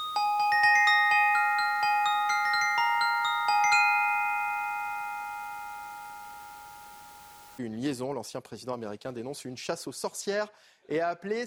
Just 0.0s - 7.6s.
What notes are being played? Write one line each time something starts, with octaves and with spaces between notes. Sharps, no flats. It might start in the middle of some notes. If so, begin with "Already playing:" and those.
Already playing: D#6
G#5
G#5
A#6
G#5 A#6
C7
D#6 A#6
G#5
F6
F6
G#5
D#6
F6 C7
A#6
F6
C7
A#5
F6
D#6
G#5
C7
F6 D#7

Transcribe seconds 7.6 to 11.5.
eu une liaison. L'ancien président américain dénonce une chasse aux sorcières et a appelé